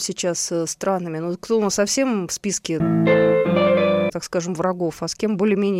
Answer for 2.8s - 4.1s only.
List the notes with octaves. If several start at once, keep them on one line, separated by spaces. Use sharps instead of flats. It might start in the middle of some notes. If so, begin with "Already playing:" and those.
Already playing: A2 E3
A4 C5
G2 F3
D5
C5
B4 D5